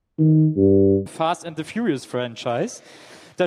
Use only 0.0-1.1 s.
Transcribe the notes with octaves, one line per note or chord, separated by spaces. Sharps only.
D#3
G2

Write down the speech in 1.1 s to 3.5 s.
Fast and the Furious franchise. Da